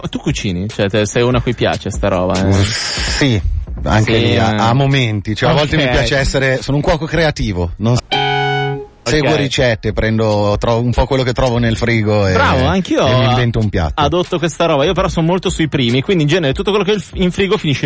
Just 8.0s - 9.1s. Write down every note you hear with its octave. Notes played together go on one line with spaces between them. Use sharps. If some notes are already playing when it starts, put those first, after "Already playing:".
C#3 G#4 F#5 G5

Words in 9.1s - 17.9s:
seguo ricette, prendo trovo un po' quello che trovo nel frigo e, Bravo, anch'io e mi invento un piatto. adotto questa roba. Io però sono molto sui primi, quindi in genere tutto quello che in frigo finisce